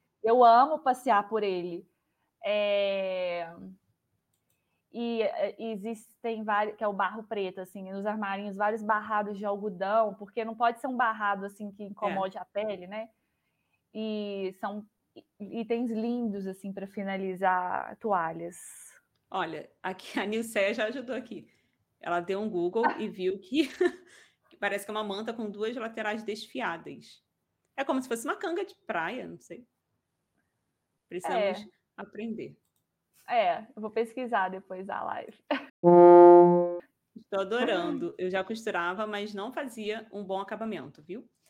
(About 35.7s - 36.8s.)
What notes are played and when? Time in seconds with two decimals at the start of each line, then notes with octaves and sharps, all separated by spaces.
35.85 F3